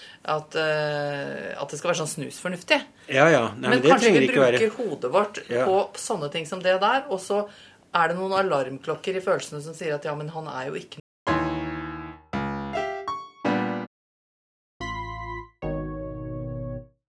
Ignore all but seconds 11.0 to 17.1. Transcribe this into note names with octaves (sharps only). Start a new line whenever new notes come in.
D#2 E3 C#5 C6
C#2
G4 E5 F5
C#6
A#2 G3 B3 D4 F#5
A1 F4 B5 C6 B6
G#1 B2 D#3 C#5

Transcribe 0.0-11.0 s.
at, eh, at det skal være sånn snusfornuftig. Ja, ja. Nei, men, men det kanskje vi ikke være. bruker hodet vårt Ja. på sånne ting som det der, og så er det noen alarmklokker i følelsene som sier at ja, men han er jo ikke